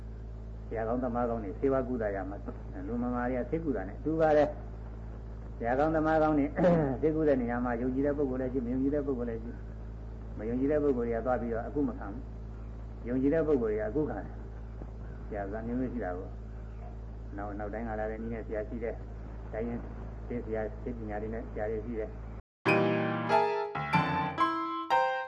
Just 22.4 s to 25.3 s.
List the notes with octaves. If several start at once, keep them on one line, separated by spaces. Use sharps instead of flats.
A#2 E3 G3 D#4 D7 D#7
G#4 A#4 E5 G#5 A5
D2
F#1 F2 D3 A5 D7
E4 C6
C5 G5 A#5